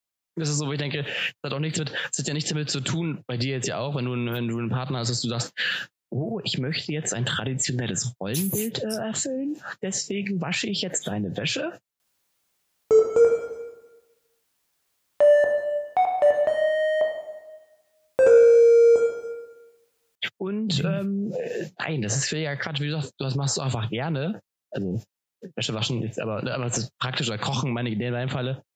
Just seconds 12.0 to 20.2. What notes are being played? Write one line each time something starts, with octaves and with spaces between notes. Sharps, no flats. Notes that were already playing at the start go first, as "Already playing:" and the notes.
A4
A#4
D5
F#5
D5
D#5
C5
A#4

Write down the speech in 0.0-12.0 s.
das ist so, wo ich denke, das hat auch nichts mit, das hat ja nichts damit zu tun, bei dir jetzt ja auch, wenn du, wenn du einen Partner hast, dass du sagst, oh, ich möchte jetzt ein traditionelles Rollenbild äh, erfüllen, deswegen wasche ich jetzt deine Wäsche.